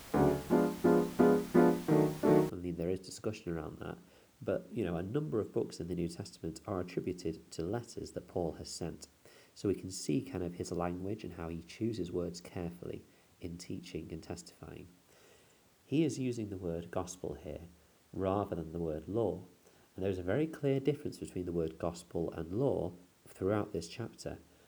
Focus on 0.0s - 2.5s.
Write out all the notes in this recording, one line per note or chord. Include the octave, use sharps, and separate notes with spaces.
D2 C#3 F#3 A3
F3 G#3 B3 D4 F4
F3 G#3 B3 D4 F4
F3 G#3 B3 D4 F4
F3 G#3 B3 D4 F4
D#3 F#3 A3 D4
D#3 F#3 A3 D4